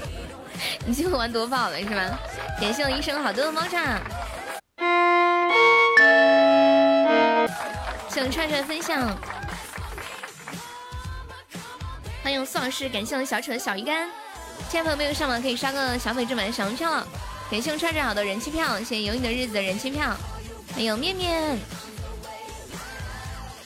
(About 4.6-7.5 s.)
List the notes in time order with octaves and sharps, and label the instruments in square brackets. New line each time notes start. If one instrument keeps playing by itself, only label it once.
[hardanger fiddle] F4
A#4 C#6
[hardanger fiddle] C#4 E5 [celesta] A6
[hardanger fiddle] A#3 D#4